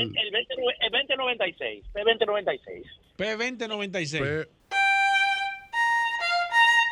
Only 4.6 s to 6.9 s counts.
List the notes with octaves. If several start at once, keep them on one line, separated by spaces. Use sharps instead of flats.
G5
A#5
F5
A#5